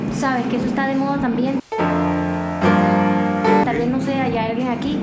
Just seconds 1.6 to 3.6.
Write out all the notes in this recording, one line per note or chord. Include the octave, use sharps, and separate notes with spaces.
A4
F2 D3 F3 A3 A#4
G2 F3 A#3
D3 G3 A#3 A4